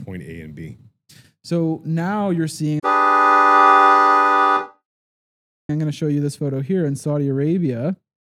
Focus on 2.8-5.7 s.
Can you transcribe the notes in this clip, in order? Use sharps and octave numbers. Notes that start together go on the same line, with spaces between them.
D4 G4 G#4 B4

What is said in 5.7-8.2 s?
I'm going to show you this photo here in Saudi Arabia.